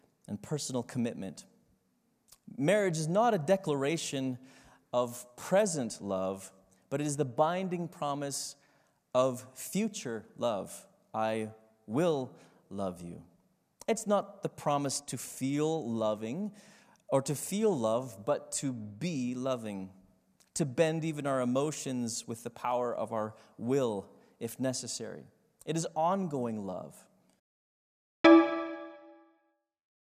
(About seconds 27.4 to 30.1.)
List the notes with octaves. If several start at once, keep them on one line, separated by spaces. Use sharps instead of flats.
E4 D5 E5 G#5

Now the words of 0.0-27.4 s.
and personal commitment. Marriage is not a declaration of present love, but it is the binding promise of future love. I will love you. It's not the promise to feel loving or to feel love, but to be loving, to bend even our emotions with the power of our will if necessary. It is ongoing love,